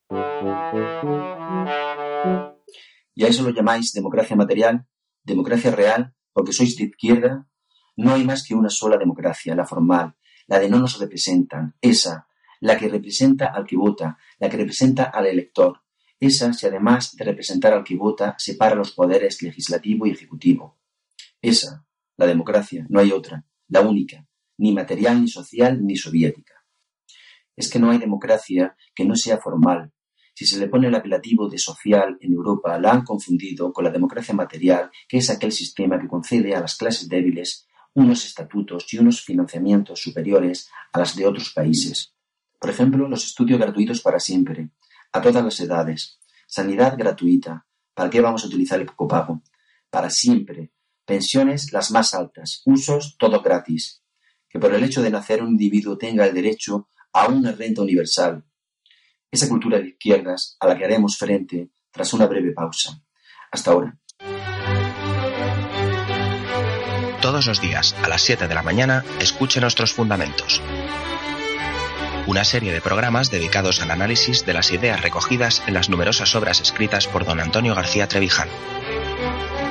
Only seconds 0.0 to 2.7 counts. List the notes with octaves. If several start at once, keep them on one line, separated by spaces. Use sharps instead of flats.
G2 D3
G2 E3
A2 E3
D3 F#3
E3
F#3
D3
D3
F#3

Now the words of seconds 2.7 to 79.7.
¿Y a eso lo llamáis democracia material? ¿Democracia real? ¿Porque sois de izquierda? No hay más que una sola democracia, la formal, la de no nos representan, esa, la que representa al que vota, la que representa al elector. Esa, si además de representar al que vota, separa los poderes legislativo y ejecutivo. Esa, la democracia, no hay otra, la única, ni material, ni social, ni soviética es que no hay democracia que no sea formal. Si se le pone el apelativo de social en Europa, la han confundido con la democracia material, que es aquel sistema que concede a las clases débiles unos estatutos y unos financiamientos superiores a las de otros países. Por ejemplo, los estudios gratuitos para siempre, a todas las edades, sanidad gratuita, ¿para qué vamos a utilizar el copago? Para siempre, pensiones las más altas, usos todo gratis, que por el hecho de nacer un individuo tenga el derecho a una renta universal. Esa cultura de izquierdas a la que haremos frente tras una breve pausa. Hasta ahora. Todos los días, a las 7 de la mañana, escuche nuestros fundamentos. Una serie de programas dedicados al análisis de las ideas recogidas en las numerosas obras escritas por don Antonio García Trevijano.